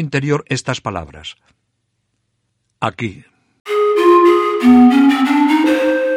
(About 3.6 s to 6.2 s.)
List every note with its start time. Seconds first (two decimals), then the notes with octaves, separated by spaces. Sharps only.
3.68 G#4
3.96 F4
4.25 G#4
4.61 B3
4.91 C#4
5.09 C4
5.25 D4
5.48 D#4
5.66 C5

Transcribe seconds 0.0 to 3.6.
interior estas palabras. Aquí,